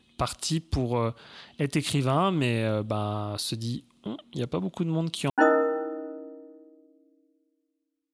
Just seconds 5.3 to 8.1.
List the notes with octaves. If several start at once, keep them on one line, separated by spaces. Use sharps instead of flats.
C#4 D#4 E4 A#4 D#5 D#6